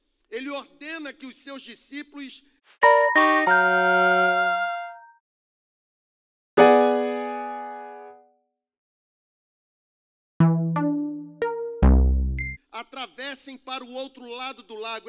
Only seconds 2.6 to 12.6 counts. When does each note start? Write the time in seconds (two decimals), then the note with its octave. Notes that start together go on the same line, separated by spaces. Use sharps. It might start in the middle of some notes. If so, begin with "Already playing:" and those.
2.83 A#4 D5 A#5 B5 A#6
3.16 D#4 G4 C#6 A#6
3.47 F#3 F5 A#5 F6 G6
6.57 B3 G#4 D5 F#5 G#5
10.40 E3
10.76 D4
11.42 A#4
11.82 C2
12.39 C7